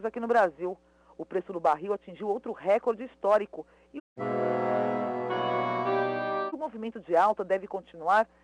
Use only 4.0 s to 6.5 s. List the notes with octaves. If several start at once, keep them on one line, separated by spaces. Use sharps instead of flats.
G#2 B2 A#3 E5
G2 F#3 A#3 E4 F#4
G3 D#4 G4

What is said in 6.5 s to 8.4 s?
o movimento de alta deve continuar